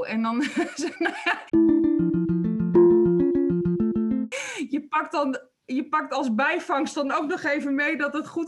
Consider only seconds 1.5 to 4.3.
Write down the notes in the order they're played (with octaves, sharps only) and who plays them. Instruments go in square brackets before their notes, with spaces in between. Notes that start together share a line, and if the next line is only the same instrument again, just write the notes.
[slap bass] A3 [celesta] E4
[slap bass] D4
D4
F3
F3
F3
A3
F3
[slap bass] A3 [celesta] F4
[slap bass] A3
F3
C#4
C#4
F3
F3
A3
A3
C4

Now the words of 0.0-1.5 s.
En dan, nou